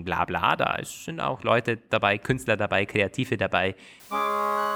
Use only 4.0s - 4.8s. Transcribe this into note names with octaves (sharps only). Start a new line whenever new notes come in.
G#3 C#4 G#4 D6
F#6